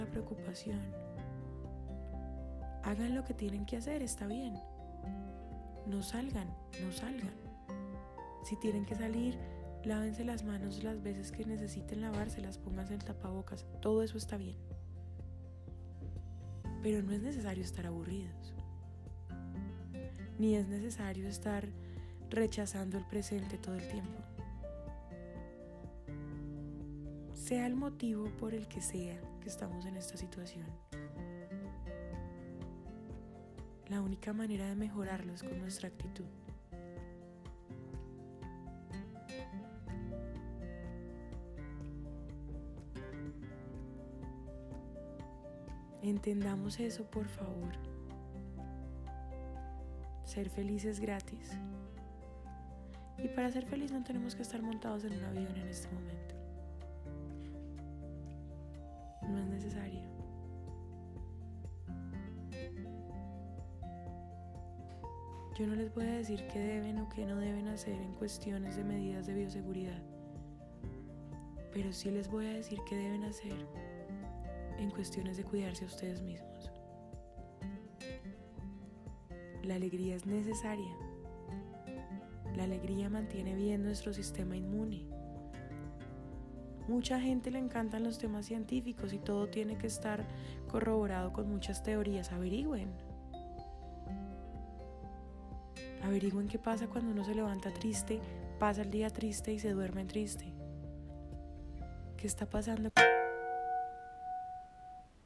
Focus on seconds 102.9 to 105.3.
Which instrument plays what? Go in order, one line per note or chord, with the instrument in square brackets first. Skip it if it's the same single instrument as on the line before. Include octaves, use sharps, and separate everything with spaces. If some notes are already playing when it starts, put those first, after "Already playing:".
[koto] F4 A#4 C5 [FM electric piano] F#5